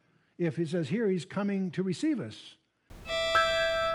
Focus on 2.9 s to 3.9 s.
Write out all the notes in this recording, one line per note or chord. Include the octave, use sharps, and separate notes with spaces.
E5 D6
E6 G6 G#6